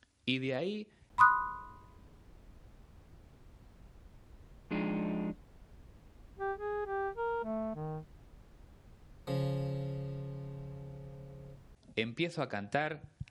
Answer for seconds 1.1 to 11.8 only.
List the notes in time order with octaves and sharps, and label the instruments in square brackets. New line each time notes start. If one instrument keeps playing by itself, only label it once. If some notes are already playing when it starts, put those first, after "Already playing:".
[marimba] B5 C6 D#6 F#6
[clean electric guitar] F3 G#3 D4 D#4
[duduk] G4
G#4
G4
A#4
A3
D#3
[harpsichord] C#3 F3